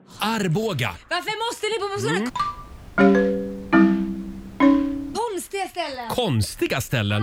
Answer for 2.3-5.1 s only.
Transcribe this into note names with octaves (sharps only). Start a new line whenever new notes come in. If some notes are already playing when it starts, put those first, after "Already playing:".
B5 D6
G3 C#4 G4 C#5 F5
B4
F#3 G3 C4 E4
C#4 D#4 C#5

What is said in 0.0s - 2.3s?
Arboga. Varför måste ni bo på sådana Mm.